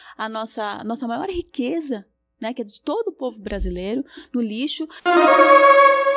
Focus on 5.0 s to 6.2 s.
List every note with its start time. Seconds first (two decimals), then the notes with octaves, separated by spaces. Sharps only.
5.06 F4
5.17 D#4
5.28 C#5
5.39 C#5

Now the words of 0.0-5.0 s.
a nossa, nossa maior riqueza, né, que é de todo o povo brasileiro, no lixo.